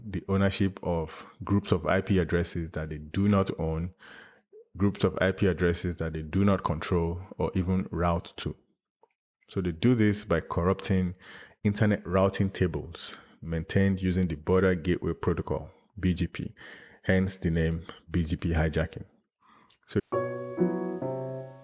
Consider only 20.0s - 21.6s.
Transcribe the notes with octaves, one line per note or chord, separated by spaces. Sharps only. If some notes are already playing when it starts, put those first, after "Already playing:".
B2 C#5 C#6
F#3 B3 E4
C3